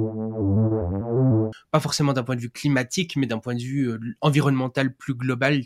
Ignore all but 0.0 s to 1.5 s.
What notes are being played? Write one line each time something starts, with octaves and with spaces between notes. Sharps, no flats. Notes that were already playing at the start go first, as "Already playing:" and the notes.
Already playing: A2
G2
A2
A2
F2
G2
A#2
C3
A2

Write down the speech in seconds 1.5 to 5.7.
pas forcément d'un point de vue climatique, mais d'un point de vue environnemental plus global,